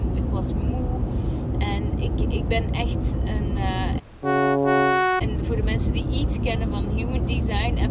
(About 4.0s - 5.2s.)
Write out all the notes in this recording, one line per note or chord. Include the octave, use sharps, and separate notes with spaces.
C#3 F#4
F#4